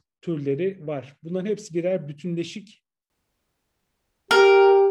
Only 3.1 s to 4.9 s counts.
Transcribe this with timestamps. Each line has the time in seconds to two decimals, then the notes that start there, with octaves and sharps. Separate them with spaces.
4.31 G4 A#4